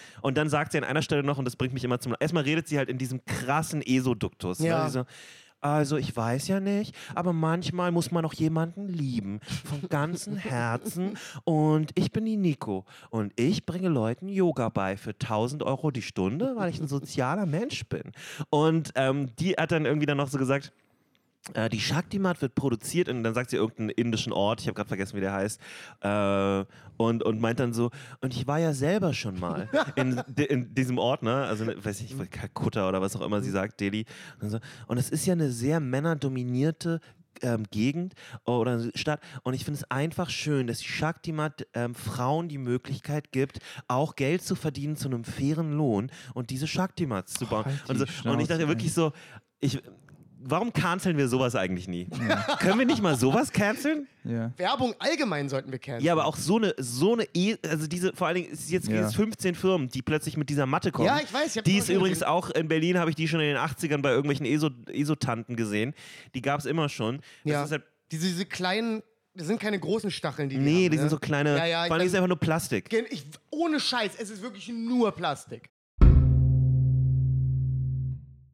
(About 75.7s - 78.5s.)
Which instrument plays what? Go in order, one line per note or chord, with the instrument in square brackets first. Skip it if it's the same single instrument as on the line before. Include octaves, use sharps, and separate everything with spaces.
[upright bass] D2 C3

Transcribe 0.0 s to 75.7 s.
Und dann sagt sie an einer Stelle noch, und das bringt mich immer zum... Erstmal redet sie halt in diesem krassen Esoduktus. Ja. Ne? So, also ich weiß ja nicht, aber manchmal muss man auch jemanden lieben. Von ganzem Herzen. Und ich bin die Nico. Und ich bringe Leuten Yoga bei für 1000 Euro die Stunde, weil ich ein sozialer Mensch bin. Und ähm, die hat dann irgendwie dann noch so gesagt, äh, die Shakti-Mat wird produziert und dann sagt sie irgendeinen indischen Ort, ich habe gerade vergessen, wie der heißt, äh, und, und meint dann so, und ich war ja selber schon mal in, in diesem Ort, ne, also weiß ich, Kalkutta oder was auch immer sie sagt, Delhi, und, so. und es ist ja eine sehr männerdominierte ähm, Gegend oder Stadt und ich finde es einfach schön, dass die Shakti-Mat ähm, Frauen die Möglichkeit gibt, auch Geld zu verdienen zu einem fairen Lohn und diese Shakti-Mats zu bauen. halt und, so, die und ich dachte wirklich so, ich, warum canceln wir sowas eigentlich nie? Können wir nicht mal sowas canceln? Ja. Werbung allgemein sollten wir kennen. Ja, aber auch so eine, so eine, e also diese, vor allen Dingen, es ist jetzt Ja. jetzt 15 Firmen, die plötzlich mit dieser Matte kommen. Ja, ich weiß, ich Die die ist übrigens gesehen. auch in Berlin, habe ich die schon in den 80ern bei irgendwelchen ESO- ESO-Tanten gesehen. Die gab es immer schon. Das ja. ist halt, diese, diese kleinen das sind keine großen Stacheln, die die Nee, haben, die ne? sind so kleine. Ja, ja, vor allem ist es einfach nur Plastik. Ich, ohne Scheiß, es ist wirklich nur Plastik.